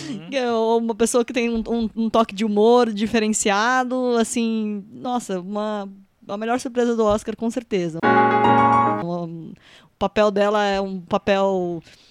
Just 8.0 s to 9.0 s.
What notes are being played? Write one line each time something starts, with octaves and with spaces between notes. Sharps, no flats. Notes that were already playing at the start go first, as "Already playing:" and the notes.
A#2 G#3 C#4 F#4
G#4
G#4
A#2 G#3 C#4 A#5
C#6
C#6
G#3 D#4